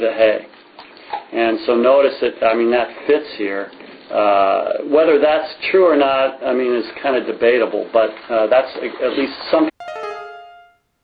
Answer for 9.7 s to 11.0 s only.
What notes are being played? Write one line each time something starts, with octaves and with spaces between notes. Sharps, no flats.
F5
D#5
A4
G#4
F5